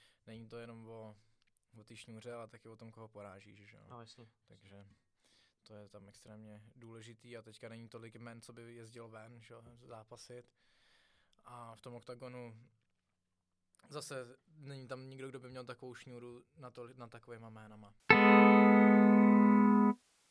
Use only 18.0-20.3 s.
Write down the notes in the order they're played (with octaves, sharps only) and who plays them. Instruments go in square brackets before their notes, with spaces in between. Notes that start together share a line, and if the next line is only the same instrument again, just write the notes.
[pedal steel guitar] G#3 B3 A4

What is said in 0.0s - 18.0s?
není to jenom o, o té šňůře, ale taky o tom, koho poráží, že jo. No jasně. Takže to je tam extrémně důležitý a teďka není tolik men, co by jezdil ven, že, zápasit. A v tom oktagonu zase není tam nikdo, kdo by měl takovou šňůru na, to, na takovýma jménama.